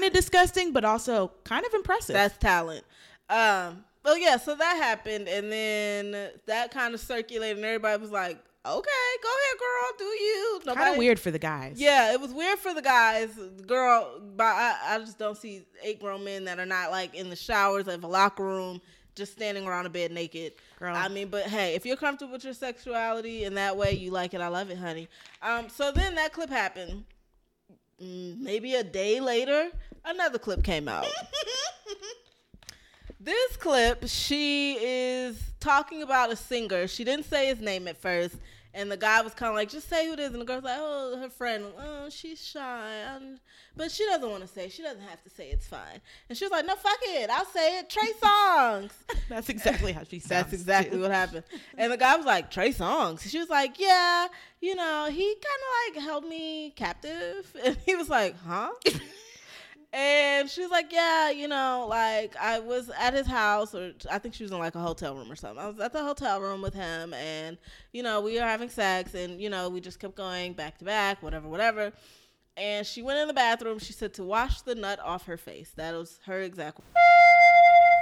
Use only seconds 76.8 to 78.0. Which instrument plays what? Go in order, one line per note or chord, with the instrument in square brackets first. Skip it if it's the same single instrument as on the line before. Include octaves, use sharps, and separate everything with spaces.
[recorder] F5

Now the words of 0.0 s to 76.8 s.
of disgusting, but also kind of impressive. That's talent. Um, well, yeah, so that happened, and then that kind of circulated, and everybody was like, "Okay, go ahead, girl, do you?" kind of weird for the guys. Yeah, it was weird for the guys. Girl, but I, I just don't see eight grown men that are not like in the showers of a locker room, just standing around a bed naked. Girl. I mean, but hey, if you're comfortable with your sexuality in that way, you like it. I love it, honey. Um, so then that clip happened. Mm, Maybe a day later, another clip came out. this clip, she is talking about a singer. She didn't say his name at first, and the guy was kind of like, "Just say who it is." And the girl's like, "Oh, her friend. Oh, she's shy, I'm- but she doesn't want to say. She doesn't have to say. It's fine." And she was like, "No, fuck it. I'll say it. Trey Songz." That's exactly how she sounds. That's exactly too. what happened. And the guy was like, Trey Songz. She was like, Yeah, you know, he kind of like held me captive. And he was like, Huh? And she was like, Yeah, you know, like I was at his house, or I think she was in like a hotel room or something. I was at the hotel room with him, and, you know, we were having sex, and, you know, we just kept going back to back, whatever, whatever. And she went in the bathroom. She said to wash the nut off her face. That was her exact